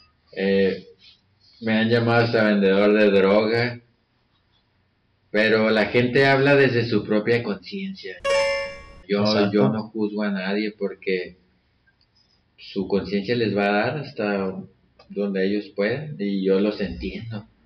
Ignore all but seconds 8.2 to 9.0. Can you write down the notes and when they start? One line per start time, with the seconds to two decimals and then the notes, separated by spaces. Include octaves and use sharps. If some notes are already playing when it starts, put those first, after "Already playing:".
8.25 C#5
8.30 A#4
8.34 A5
8.39 C6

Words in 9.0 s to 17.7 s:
Yo, Exacto. yo no juzgo a nadie porque su conciencia les va a dar hasta donde ellos puedan y yo los entiendo.